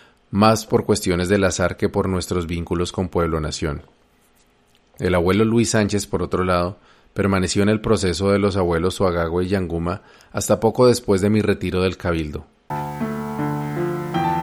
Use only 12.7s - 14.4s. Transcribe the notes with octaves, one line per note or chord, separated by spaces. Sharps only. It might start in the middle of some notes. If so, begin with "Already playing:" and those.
Already playing: D2 A5
A3
D3
F3
E2 G5
A5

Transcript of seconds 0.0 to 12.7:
más por cuestiones del azar que por nuestros vínculos con Pueblo Nación. El abuelo Luis Sánchez, por otro lado, permaneció en el proceso de los abuelos Suagagua y Yanguma hasta poco después de mi retiro del cabildo.